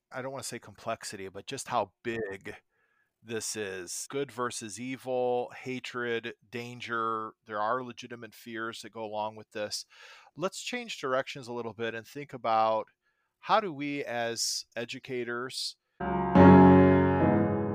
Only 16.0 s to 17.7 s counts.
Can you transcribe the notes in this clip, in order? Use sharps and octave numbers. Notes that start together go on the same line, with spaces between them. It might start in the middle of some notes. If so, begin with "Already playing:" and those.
Already playing: C#2 F#3
F#2 C#3 F#3 C#4
G#2 E3 D#4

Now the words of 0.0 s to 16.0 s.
I don't want to say complexity, but just how big this is good versus evil, hatred, danger. There are legitimate fears that go along with this. Let's change directions a little bit and think about how do we as educators